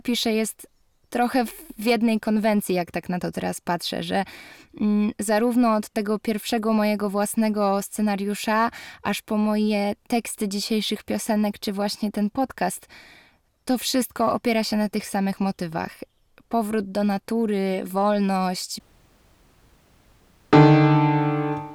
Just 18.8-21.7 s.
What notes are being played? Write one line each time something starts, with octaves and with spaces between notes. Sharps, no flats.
D3 D#3